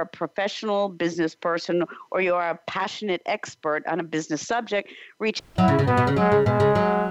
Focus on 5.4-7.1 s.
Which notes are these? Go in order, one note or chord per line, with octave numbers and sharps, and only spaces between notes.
F#3 E4
C#3
C#3
B2 B3
B2
C#3
F#3 G#3
C#3
B2 G#3
C#3
F#3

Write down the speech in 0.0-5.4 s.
a professional business person or you are a passionate expert on a business subject, reach